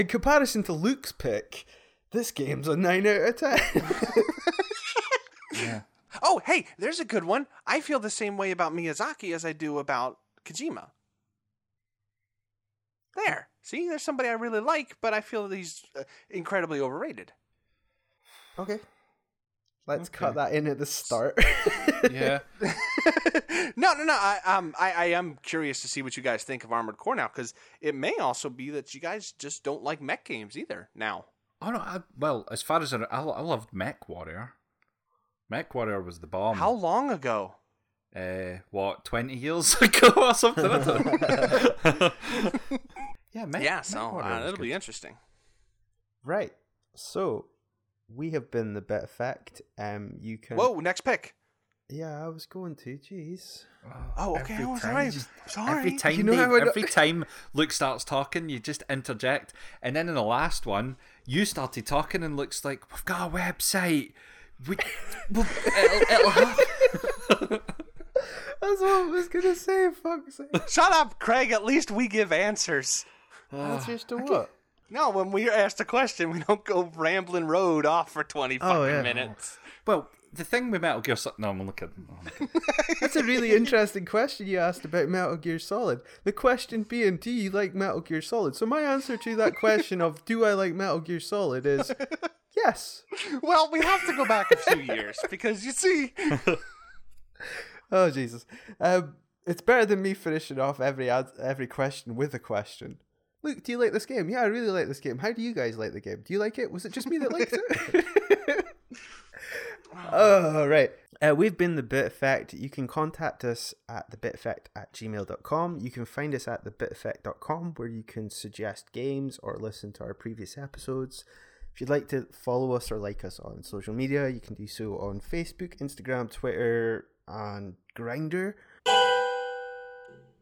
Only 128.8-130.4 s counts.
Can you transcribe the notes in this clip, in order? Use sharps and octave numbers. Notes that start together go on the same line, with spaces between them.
B4 C5 G5 G#5 B5